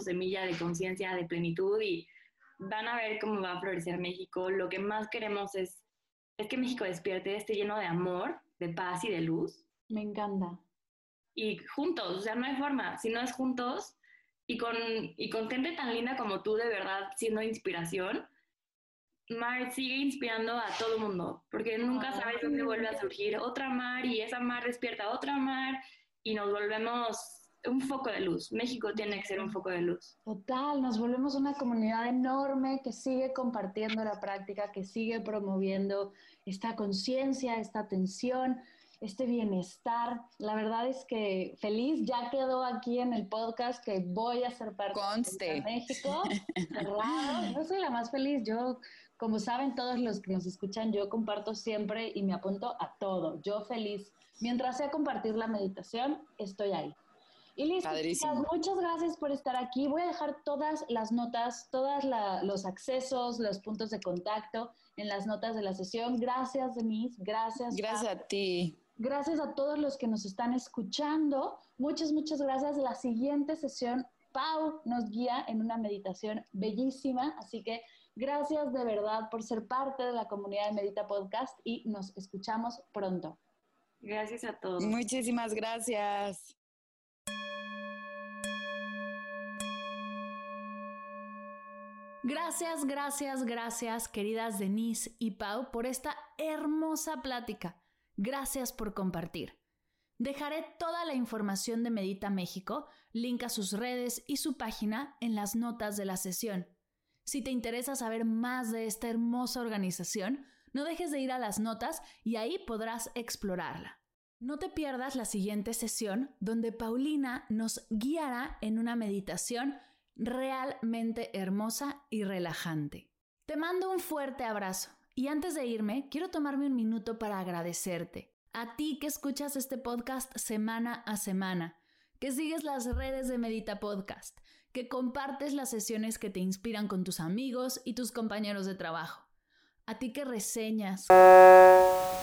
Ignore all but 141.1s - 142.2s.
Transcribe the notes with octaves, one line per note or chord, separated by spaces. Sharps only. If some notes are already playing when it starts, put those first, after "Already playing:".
Already playing: F#3